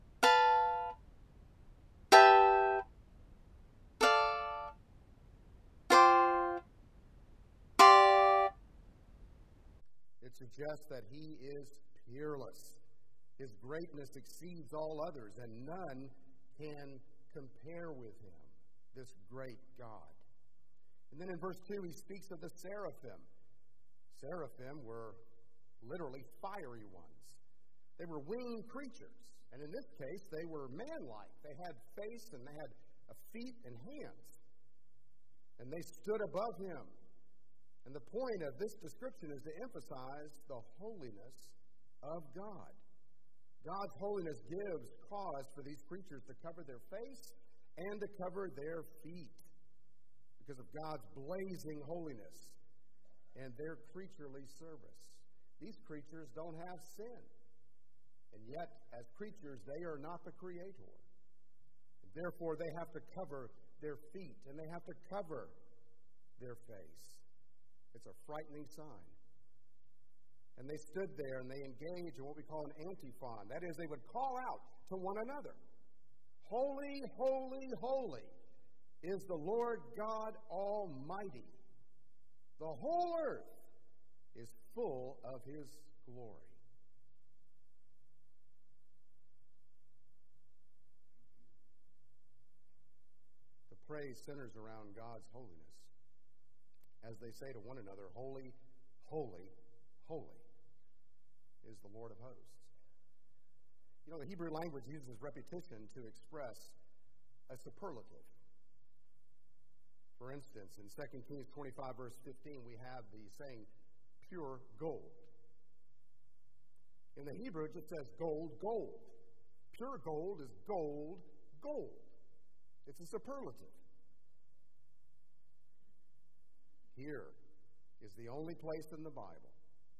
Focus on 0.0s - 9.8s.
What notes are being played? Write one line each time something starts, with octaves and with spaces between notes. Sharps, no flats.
B4 F5 A5
G4 B4 E5 A5
A4 D5 F5
F4 C5 G5 D6
G4 D5 F5 C6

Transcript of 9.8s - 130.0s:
It suggests that he is peerless. His greatness exceeds all others, and none can compare with him, this great God. And then in verse 2, he speaks of the seraphim. Seraphim were literally fiery ones. They were winged creatures. And in this case, they were manlike. They had face and they had feet and hands. And they stood above him. And the point of this description is to emphasize the holiness of God. God's holiness gives cause for these creatures to cover their face and to cover their feet because of God's blazing holiness and their creaturely service. These creatures don't have sin. And yet, as creatures, they are not the creator. Therefore, they have to cover their feet and they have to cover their face. It's a frightening sign. And they stood there and they engaged in what we call an antiphon. That is, they would call out to one another Holy, holy, holy is the Lord God Almighty. The whole earth is full of His glory. The praise centers around God's holiness as they say to one another, Holy, holy, holy is the Lord of hosts. You know, the Hebrew language uses repetition to express a superlative. For instance, in 2 Kings 25, verse 15, we have the saying, pure gold. In the Hebrew, it just says gold, gold. Pure gold is gold, gold. It's a superlative. Here is the only place in the Bible